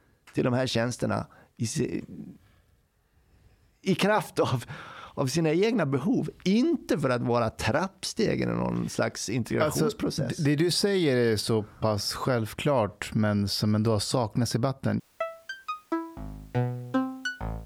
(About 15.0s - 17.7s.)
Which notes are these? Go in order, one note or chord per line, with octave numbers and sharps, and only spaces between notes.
E5
G6
D#6
E4
G#1
B2
C4
F#6
A1